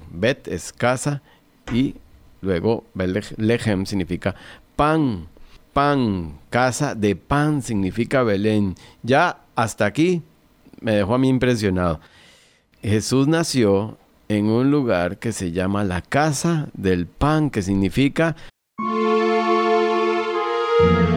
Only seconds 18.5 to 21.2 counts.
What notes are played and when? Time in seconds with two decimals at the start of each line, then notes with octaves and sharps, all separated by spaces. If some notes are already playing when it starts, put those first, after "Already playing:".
18.79 A3 F4 A4 C6 C#6
20.35 G#4 A#4 C6
20.79 F2 E3 F3 A3 A#3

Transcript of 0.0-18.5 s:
Bet es casa y luego Lechem significa pan. Pan, casa de pan significa Belén. Ya hasta aquí me dejó a mí impresionado. Jesús nació en un lugar que se llama la casa del pan, que significa